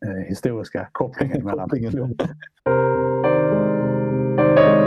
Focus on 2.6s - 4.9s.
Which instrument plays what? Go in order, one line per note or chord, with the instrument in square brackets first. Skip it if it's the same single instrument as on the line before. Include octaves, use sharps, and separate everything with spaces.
[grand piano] C3 A#4 C5
C3
D#3 C5 D5
G#3
C3
C3
D#3 C5 D5
C#5 D#5
G#3